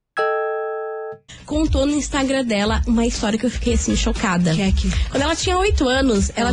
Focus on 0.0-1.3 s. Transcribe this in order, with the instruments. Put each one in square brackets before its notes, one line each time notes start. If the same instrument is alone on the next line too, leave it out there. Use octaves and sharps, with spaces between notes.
[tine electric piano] A4 D#5 G5 E6 G#6